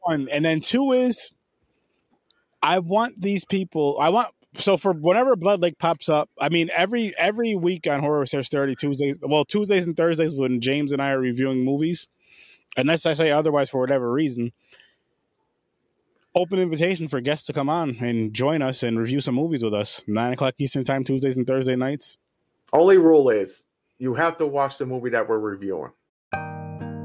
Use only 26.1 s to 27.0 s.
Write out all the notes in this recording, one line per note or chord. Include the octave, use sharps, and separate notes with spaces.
G2 D#3 A#3 D#5 G5
G2 D#3 A#3